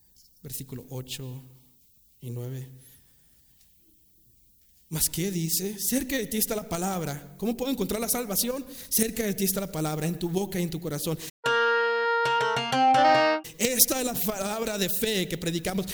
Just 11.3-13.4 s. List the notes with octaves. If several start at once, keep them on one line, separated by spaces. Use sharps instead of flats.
A#3 A#4
A#3
A3
A#3
C4
C4 D4
D#4
A#3